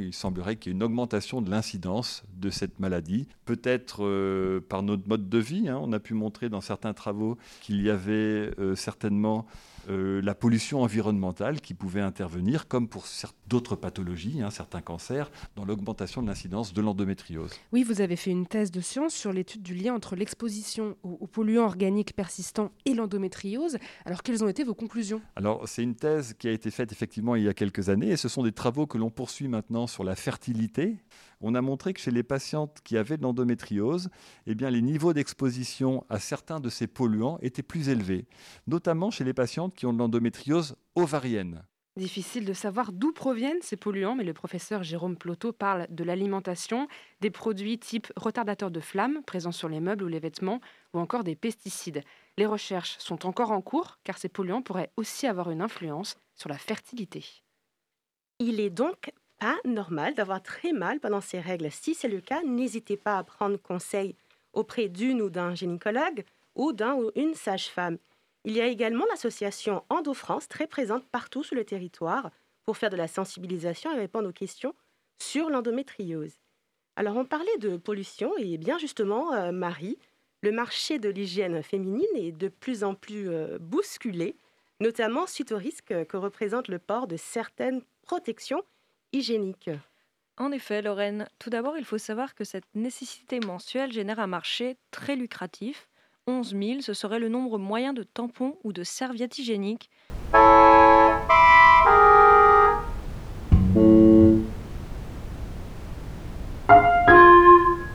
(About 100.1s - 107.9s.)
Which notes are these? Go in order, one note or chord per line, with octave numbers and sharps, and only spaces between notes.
E4 A4 C#5 G#5
E5 B5 C6 D6
G4 G#4 A#4
F#2
A2
F5
F4 G#6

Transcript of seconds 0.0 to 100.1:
Il semblerait qu'il y ait une augmentation de l'incidence de cette maladie, peut-être par notre mode de vie. Hein. On a pu montrer dans certains travaux qu'il y avait certainement euh, la pollution environnementale qui pouvait intervenir, comme pour d'autres pathologies, hein, certains cancers, dans l'augmentation de l'incidence de l'endométriose. Oui, vous avez fait une thèse de science sur l'étude du lien entre l'exposition aux, polluants organiques persistants et l'endométriose. Alors, quelles ont été vos conclusions? Alors, c'est une thèse qui a été faite effectivement il y a quelques années, et ce sont des travaux que l'on poursuit maintenant sur la fertilité. On a montré que chez les patientes qui avaient de l'endométriose, eh bien, les niveaux d'exposition à certains de ces polluants étaient plus élevés, notamment chez les patientes qui ont de l'endométriose ovarienne. Difficile de savoir d'où proviennent ces polluants, mais le professeur Jérôme Ploto parle de l'alimentation, des produits type retardateurs de flamme présents sur les meubles ou les vêtements, ou encore des pesticides. Les recherches sont encore en cours, car ces polluants pourraient aussi avoir une influence sur la fertilité. Il est donc normal d'avoir très mal pendant ces règles. Si c'est le cas, n'hésitez pas à prendre conseil auprès d'une ou d'un gynécologue ou d'un ou une sage-femme. Il y a également l'association Endo-France, très présente partout sur le territoire, pour faire de la sensibilisation et répondre aux questions sur l'endométriose. Alors, on parlait de pollution, et bien justement, euh, Marie, le marché de l'hygiène féminine est de plus en plus euh, bousculé, notamment suite au risque que représente le port de certaines protections hygiéniques. En effet, Lorraine, tout d'abord, il faut savoir que cette nécessité mensuelle génère un marché très lucratif 11 000, ce serait le nombre moyen de tampons ou de serviettes hygiéniques